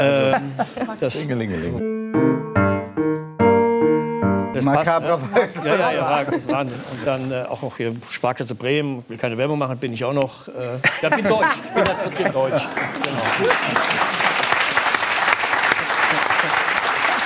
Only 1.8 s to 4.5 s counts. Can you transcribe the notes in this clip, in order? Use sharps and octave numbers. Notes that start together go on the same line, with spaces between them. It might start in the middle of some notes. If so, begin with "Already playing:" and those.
Already playing: A3
C3 D#3
G2
D#3
G2 A#3
D#3
G2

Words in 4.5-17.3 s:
das Makabrerweise. ne? Ja, ja, ja, das ist Wahnsinn. Und dann äh, auch noch hier Sparkasse Bremen, will keine Werbung machen, bin ich auch noch. Äh, ja, bin deutsch, bin halt trotzdem deutsch. Genau.